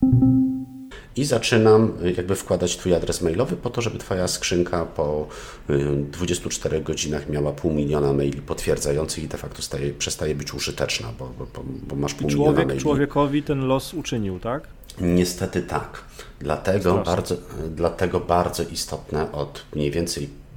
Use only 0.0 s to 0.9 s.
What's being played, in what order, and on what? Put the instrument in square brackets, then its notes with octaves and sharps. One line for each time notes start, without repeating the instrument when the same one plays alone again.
[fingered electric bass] C4
B2
C4